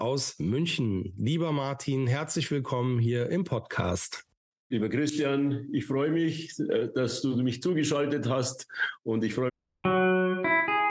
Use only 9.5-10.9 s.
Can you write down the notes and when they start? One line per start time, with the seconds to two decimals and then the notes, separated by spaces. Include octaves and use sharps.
9.85 F#3
10.44 E4
10.68 G#4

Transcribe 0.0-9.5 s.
aus München. Lieber Martin, herzlich willkommen hier im Podcast. Lieber Christian, ich freue mich, äh, dass du mich zugeschaltet hast und ich freue